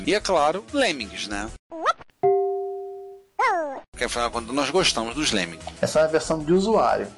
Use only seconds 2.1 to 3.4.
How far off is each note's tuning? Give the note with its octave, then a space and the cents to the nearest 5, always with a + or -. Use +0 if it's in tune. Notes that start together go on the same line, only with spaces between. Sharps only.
G4 +0 F5 +45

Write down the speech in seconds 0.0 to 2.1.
E é claro, Lemmings, né?